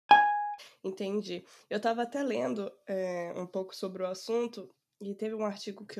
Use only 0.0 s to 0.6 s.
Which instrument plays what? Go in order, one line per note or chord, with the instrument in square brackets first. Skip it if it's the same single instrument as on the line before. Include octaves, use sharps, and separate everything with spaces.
[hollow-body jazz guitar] G#5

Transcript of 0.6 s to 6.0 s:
entendi. Eu estava até lendo é, um pouco sobre o assunto e teve um artigo que